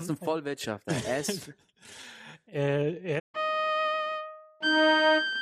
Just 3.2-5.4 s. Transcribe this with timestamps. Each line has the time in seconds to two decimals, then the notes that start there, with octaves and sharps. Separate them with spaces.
3.36 D#5
4.63 D#4 G6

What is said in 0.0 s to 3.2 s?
ist schon, ein Vollwirtschafter. Er ist, er,